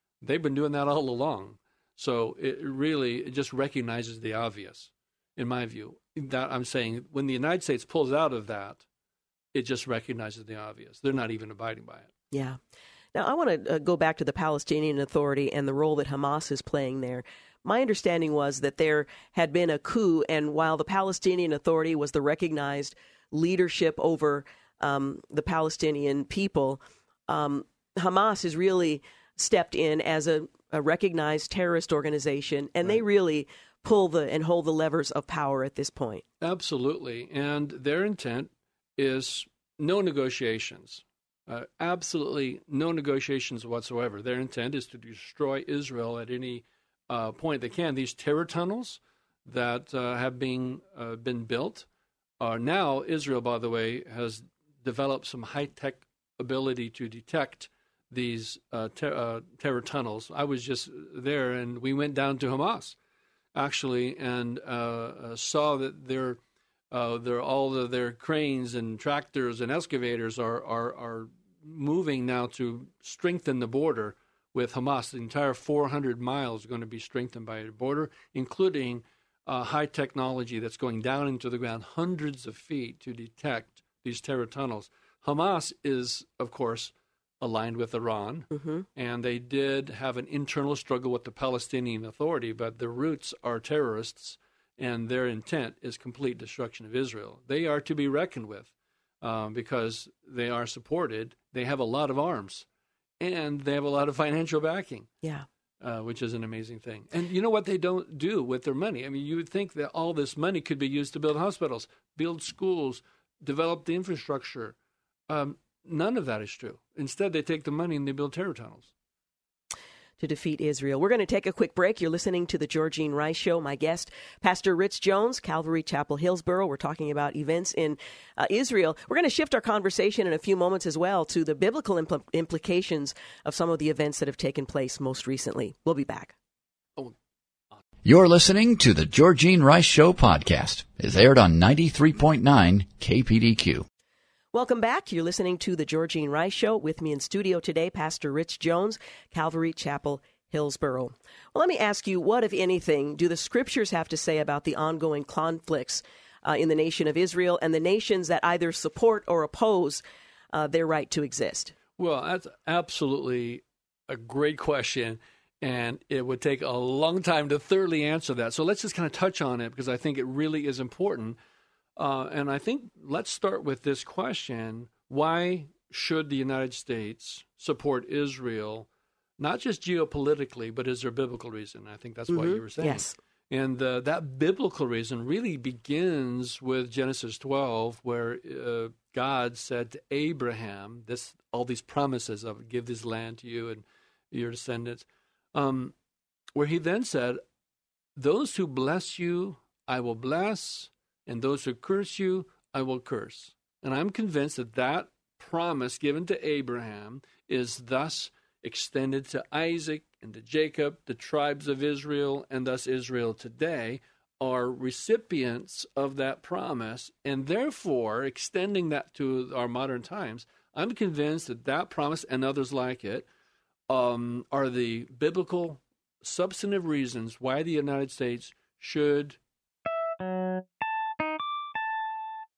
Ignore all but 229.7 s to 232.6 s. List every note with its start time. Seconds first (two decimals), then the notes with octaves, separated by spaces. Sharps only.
229.86 E5
230.20 F#3
230.82 A5
231.20 D#4
231.40 D6
231.75 A5